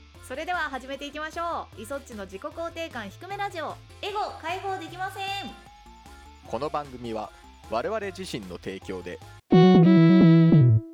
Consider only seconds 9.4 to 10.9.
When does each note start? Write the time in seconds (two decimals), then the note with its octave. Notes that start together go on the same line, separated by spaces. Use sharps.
9.52 E3 F#4
9.63 F#3
9.75 E3
9.85 F#3 E4
9.97 E3
10.10 F#3
10.21 E3
10.52 D3
10.61 B2
10.70 A2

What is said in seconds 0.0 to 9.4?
それでは始めていきましょう。イソッチの自己肯定感低めラジオ。エゴ解放できません。この番組は我々自身の提供で